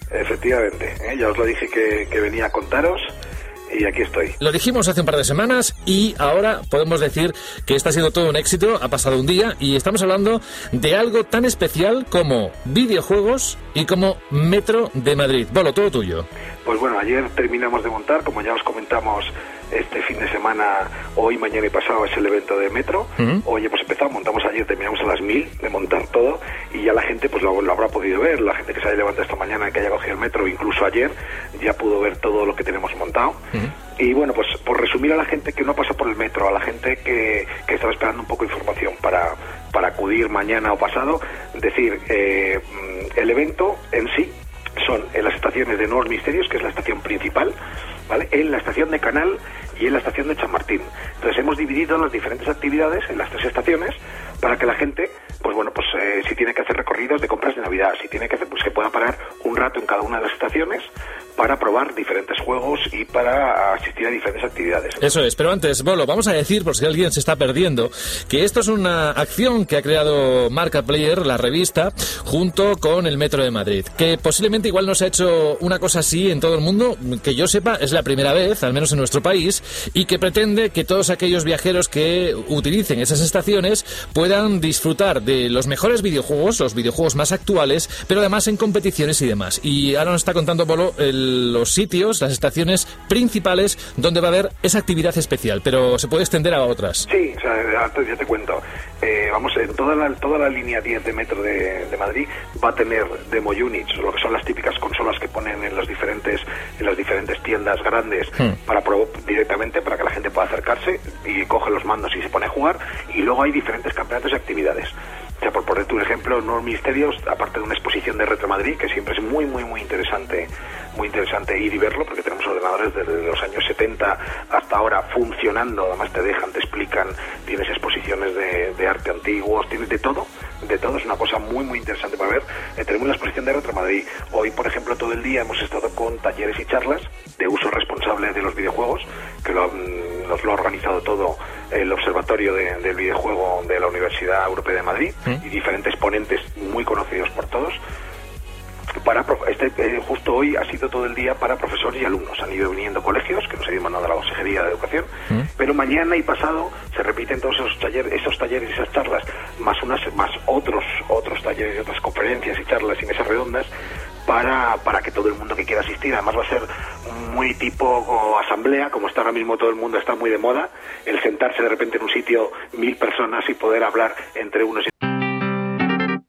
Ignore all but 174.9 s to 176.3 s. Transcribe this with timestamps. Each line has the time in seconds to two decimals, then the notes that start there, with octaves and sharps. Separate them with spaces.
175.02 C3 G3 C4
175.22 G4
175.41 C3 G3 C4
175.79 D3 F#3 C4 D#4 F#4 A4
175.89 G4 A#4
176.00 A4 C5
176.08 G4 A#4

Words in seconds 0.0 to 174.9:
Efectivamente, ¿eh? ya os lo dije que, que venía a contaros y aquí estoy. Lo dijimos hace un par de semanas y ahora podemos decir que está siendo todo un éxito, ha pasado un día y estamos hablando de algo tan especial como videojuegos y como Metro de Madrid. Bolo, todo tuyo. Pues bueno, ayer terminamos de montar, como ya os comentamos este fin de semana, hoy, mañana y pasado es el evento de Metro. Oye, pues empezamos, montamos ayer, terminamos a las mil de montar todo y ya la gente pues lo, lo habrá podido ver, la gente que se haya levantado esta mañana, que haya cogido el Metro, incluso ayer, ya pudo ver todo lo que tenemos montado. Y bueno, pues por resumir a la gente que no pasa por el metro, a la gente que, que estaba esperando un poco de información para, para acudir mañana o pasado, decir, eh, mm, el evento en sí son en las estaciones de Nuevos Misterios, que es la estación principal, en la estación de Canal y en la estación de Chamartín. Entonces hemos dividido las diferentes actividades en las tres estaciones para que la gente, pues bueno, pues eh, si tiene que hacer recorridos de compras de Navidad, si tiene que hacer, pues que pueda parar un rato en cada una de las estaciones para probar diferentes juegos y para asistir a diferentes actividades. Eso es, pero antes, Bolo, vamos a decir, por si alguien se está perdiendo, que esto es una acción que ha creado Marca Player, la revista, junto con el Metro de Madrid, que posiblemente igual no se ha hecho una cosa así en todo el mundo, que yo sepa, es la primera vez, al menos en nuestro país, y que pretende que todos aquellos viajeros que utilicen esas estaciones puedan disfrutar de los mejores videojuegos, los videojuegos más actuales, pero además en competiciones y demás. Y ahora nos está contando Bolo el- los sitios, las estaciones principales donde va a haber esa actividad especial, pero se puede extender a otras. Sí, o sea, ya te, ya te cuento. Eh, vamos, en toda la, toda la línea 10 de metro de, de Madrid va a tener demo units, lo que son las típicas consolas que ponen en los diferentes en las diferentes tiendas grandes Hmm. para probar directamente para que la gente pueda acercarse y coge los mandos y se pone a jugar. Y luego hay diferentes campeonatos y actividades. O sea, por ponerte un ejemplo, Nuevos Misterios, aparte de una exposición de Retro Madrid, que siempre es muy, muy, muy interesante, muy interesante ir y verlo, porque tenemos ordenadores desde los años 70 hasta ahora funcionando, además te dejan, te explican, tienes exposiciones de, de arte antiguos, tienes de todo, de todo, es una cosa muy, muy interesante para ver. Eh, tenemos la exposición de Retro Madrid. Hoy, por ejemplo, todo el día hemos estado con talleres y charlas de uso responsable de los videojuegos, que lo, han- nos lo ha organizado todo el Observatorio de- del Videojuego de la Universidad Europea de Madrid y diferentes ponentes muy conocidos por todos. Para este, eh, justo hoy ha sido todo el día para profesores y alumnos. Han ido viniendo colegios que nos han ido mandando a la Consejería de Educación, pero mañana y pasado se repiten todos esos talleres, esos talleres y esas charlas, más unas, más otros, otros talleres y otras conferencias y charlas y mesas redondas para, para que todo el mundo que quiera asistir, además va a ser muy tipo asamblea, como está ahora mismo todo el mundo está muy de moda, el sentarse de repente en un sitio mil personas y poder hablar entre unos y